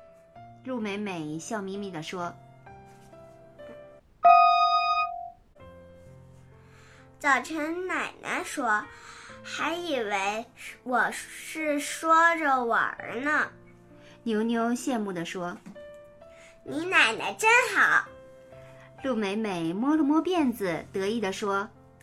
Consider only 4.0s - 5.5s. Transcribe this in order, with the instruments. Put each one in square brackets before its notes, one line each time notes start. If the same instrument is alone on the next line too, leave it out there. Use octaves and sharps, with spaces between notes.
[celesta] F5 F#5 [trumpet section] D#6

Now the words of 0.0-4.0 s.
陆美美笑眯眯地说